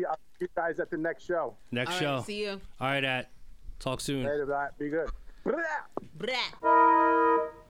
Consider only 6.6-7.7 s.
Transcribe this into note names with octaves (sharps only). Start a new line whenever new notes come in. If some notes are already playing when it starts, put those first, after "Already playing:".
E4 A#4 D#5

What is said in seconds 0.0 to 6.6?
I'll see you guys at the next show. Next All show. right, see you. All right, Ad. Talk soon. Later, bye. Be good. Blah. Brat.